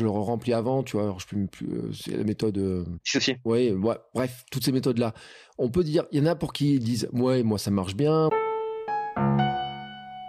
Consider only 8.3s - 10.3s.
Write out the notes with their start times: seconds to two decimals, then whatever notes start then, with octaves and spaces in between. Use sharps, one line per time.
8.31 A4
8.88 G#5
9.16 C#2
9.39 F#5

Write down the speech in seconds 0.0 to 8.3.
le remplis avant, tu vois. Alors je peux plus, c'est la méthode. Euh... Oui, ouais, bref, toutes ces méthodes là. On peut dire, il y en a pour qui disent ouais moi ça marche bien,